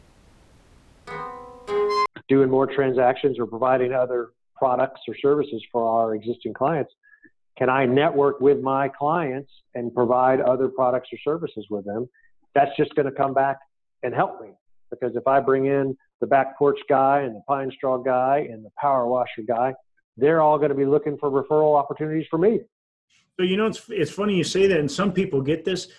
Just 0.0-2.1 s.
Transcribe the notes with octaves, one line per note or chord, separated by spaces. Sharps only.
B3 C4
G#3 C4 G#4
C6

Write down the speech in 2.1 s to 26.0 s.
doing more transactions or providing other products or services for our existing clients. Can I network with my clients and provide other products or services with them? That's just going to come back and help me because if I bring in the back porch guy and the pine straw guy and the power washer guy, they're all going to be looking for referral opportunities for me. So you know it's it's funny you say that, and some people get this.